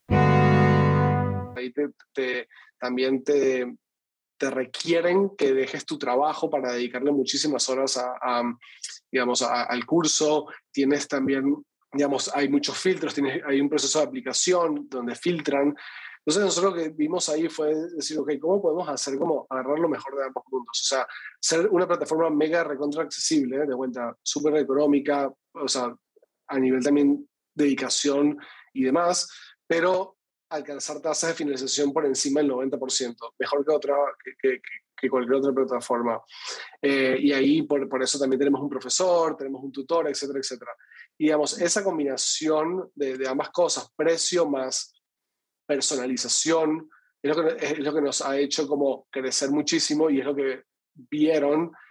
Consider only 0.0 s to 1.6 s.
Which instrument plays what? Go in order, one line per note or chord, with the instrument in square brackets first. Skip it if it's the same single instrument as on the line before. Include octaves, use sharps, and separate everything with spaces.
[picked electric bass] G2 [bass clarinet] D3 [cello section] G#3 F#4 F5 [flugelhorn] B3